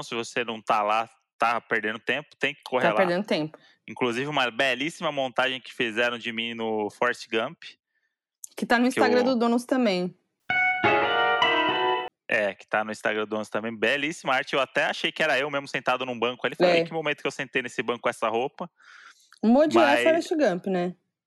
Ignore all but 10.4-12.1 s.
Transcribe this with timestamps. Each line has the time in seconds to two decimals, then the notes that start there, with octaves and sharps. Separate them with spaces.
10.50 F#5
10.84 F4 G#4 C#5 D#5 E5
11.02 A#4 D5 F5 F#5
11.42 D#4 F4 E5 B5
11.69 F#4 A4 B4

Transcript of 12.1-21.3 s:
É, que tá no Instagram do Donos também. Belíssima arte. Eu até achei que era eu mesmo sentado num banco ali. Falei, É. "Em que momento que eu sentei nesse banco com essa roupa? O Modi Mas- é Forrest Gump, né?